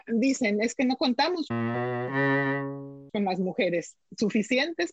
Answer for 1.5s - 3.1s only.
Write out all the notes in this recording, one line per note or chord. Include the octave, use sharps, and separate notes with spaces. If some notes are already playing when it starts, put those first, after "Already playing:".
Already playing: A#2
B2
C#3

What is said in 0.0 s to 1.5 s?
dicen, es que no contamos